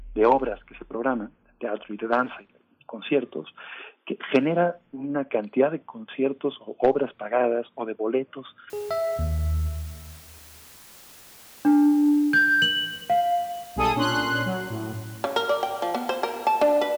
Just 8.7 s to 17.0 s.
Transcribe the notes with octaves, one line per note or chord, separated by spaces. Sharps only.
G#4
E5
D#2
D4
G6
F#7
F5
B1 G3 G#4 A4 D#6
A#2 C#4 D4 C6 F#6
F#3
A2
C#3
A#4
D5
G5
F3
B3
C5
A#4
A5
D4
B4